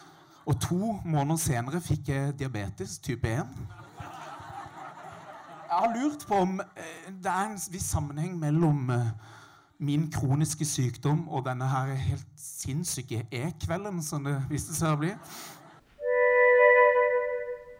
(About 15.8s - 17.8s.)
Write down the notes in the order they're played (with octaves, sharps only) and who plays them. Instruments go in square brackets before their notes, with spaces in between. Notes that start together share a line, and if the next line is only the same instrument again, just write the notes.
[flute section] B4 D5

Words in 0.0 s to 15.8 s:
Og to måneder senere fikk jeg diabetes type 1. Jeg har lurt på om eh, det er en viss sammenheng mellom eh, min kroniske sykdom og denne her helt sinnssyke E-kvelden som det viste seg å bli.